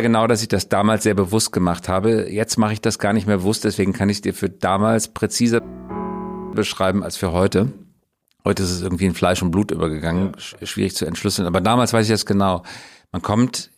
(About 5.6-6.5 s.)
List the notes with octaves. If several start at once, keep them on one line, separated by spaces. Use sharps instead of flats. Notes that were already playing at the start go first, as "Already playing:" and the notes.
Already playing: B1 E4
A2 F#3 G#4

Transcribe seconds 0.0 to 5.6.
genau, dass ich das damals sehr bewusst gemacht habe. Jetzt mache ich das gar nicht mehr bewusst, deswegen kann ich es dir für damals präziser